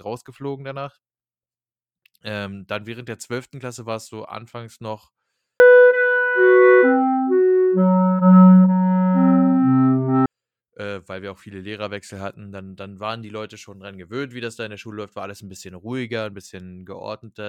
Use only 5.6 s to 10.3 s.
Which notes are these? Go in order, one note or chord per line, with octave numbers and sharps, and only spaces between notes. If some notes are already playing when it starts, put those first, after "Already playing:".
Already playing: B4
B4
F#4
C4
F#4
F#3
F#3
F#3
C4
C3
C4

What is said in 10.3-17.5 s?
äh, weil wir auch viele Lehrerwechsel hatten, dann, dann waren die Leute schon dran gewöhnt, wie das da in der Schule läuft, war alles ein bisschen ruhiger, ein bisschen geordneter